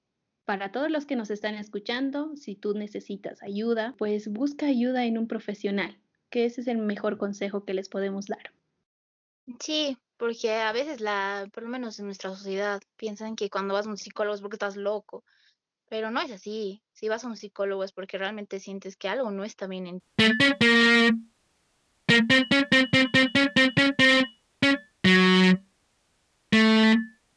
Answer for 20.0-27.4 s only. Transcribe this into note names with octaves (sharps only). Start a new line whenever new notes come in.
A3
C#4
A#3
A#3
C4
C#4
C4
C4
C4
C#4
C4
C#4
C4
C#4
F#3
A3